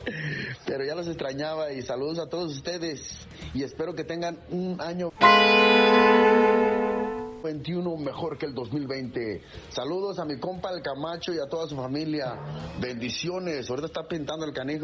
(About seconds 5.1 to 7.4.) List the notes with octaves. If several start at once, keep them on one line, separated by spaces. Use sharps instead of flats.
G#3 B3 A4 B4 F5 C6 B6